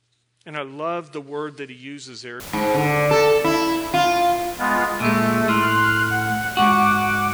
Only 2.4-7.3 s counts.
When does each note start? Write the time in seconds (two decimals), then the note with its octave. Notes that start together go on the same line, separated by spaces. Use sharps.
2.53 G#2
2.74 D3
3.11 A4
3.44 E4
3.94 F4
4.59 G#3 B3 F4
5.00 A#2 G#3 A3
5.48 A2 C6 F6 F#6
6.10 F#5
6.57 G#2 F#4 F#5 D6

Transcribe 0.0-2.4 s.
And I love the word that he uses there.